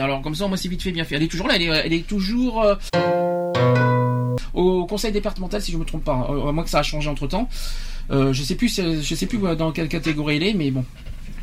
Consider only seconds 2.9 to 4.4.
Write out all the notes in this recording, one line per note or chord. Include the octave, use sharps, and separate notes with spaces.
F3
B2
B4